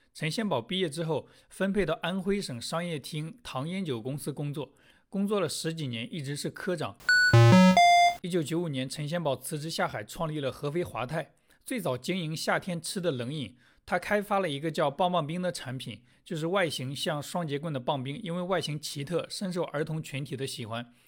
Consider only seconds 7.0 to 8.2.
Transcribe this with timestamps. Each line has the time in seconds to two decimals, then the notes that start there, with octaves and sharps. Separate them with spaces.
7.09 F#6
7.33 A#2
7.52 F#3
7.77 F5